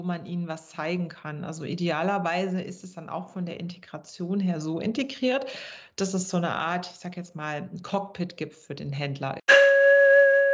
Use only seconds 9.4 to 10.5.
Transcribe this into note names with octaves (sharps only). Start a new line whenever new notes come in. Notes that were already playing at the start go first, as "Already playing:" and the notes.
C#5